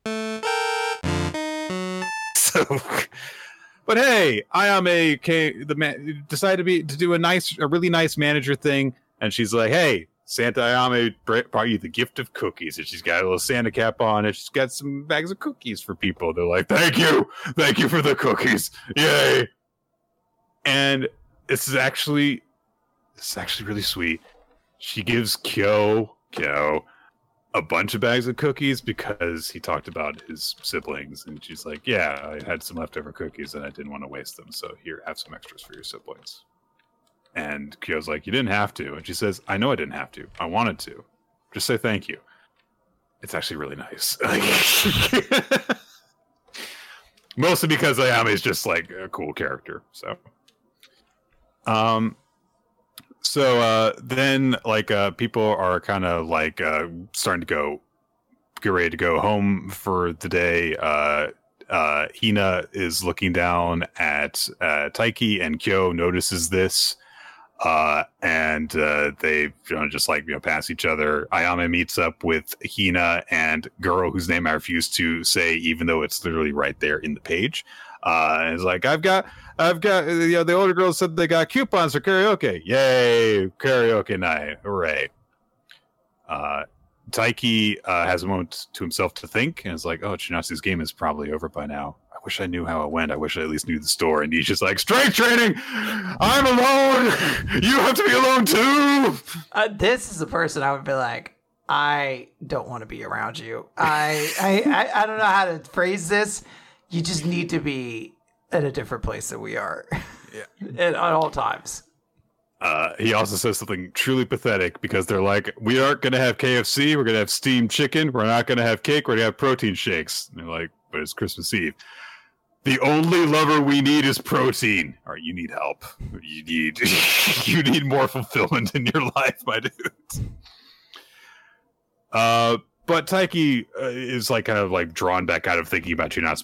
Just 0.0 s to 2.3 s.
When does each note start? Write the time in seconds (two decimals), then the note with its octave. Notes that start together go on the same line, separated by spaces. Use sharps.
0.06 A3
0.43 A4 A#4 G5
1.03 F2 D3 F3
1.34 D#4
1.70 F#3
2.02 A5